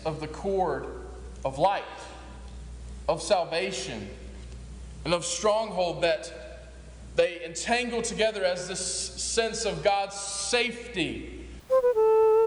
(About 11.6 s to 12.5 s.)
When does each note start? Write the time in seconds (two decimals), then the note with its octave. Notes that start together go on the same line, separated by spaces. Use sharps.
11.70 C5
11.82 B4
11.95 A4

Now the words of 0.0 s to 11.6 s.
of the cord of light, of salvation, and of stronghold that they entangle together as this sense of God's safety,